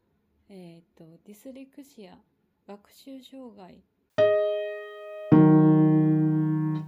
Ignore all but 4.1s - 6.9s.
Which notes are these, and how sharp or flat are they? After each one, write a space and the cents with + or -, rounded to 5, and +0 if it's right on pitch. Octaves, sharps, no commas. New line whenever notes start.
G#4 +0 D#5 +0
D#3 -5 F#3 +0 D#4 +35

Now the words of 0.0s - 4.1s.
えっ、ー、と、ディスレクシア、学習障害